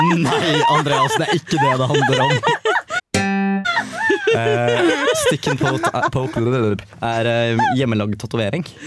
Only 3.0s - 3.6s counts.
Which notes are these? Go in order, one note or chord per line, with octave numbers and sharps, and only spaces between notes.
G3